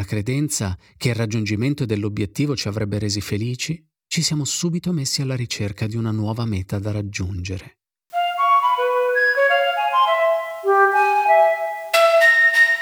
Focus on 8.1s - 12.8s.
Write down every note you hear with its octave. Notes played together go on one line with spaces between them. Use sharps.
F5
C#6
B5
B4
G#6
C#5
F5
G#5
C6
E5
G4
G#5
E5
E5
A#6
A#6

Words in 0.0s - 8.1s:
credenza che il raggiungimento dell'obiettivo ci avrebbe resi felici, ci siamo subito messi alla ricerca di una nuova meta da raggiungere.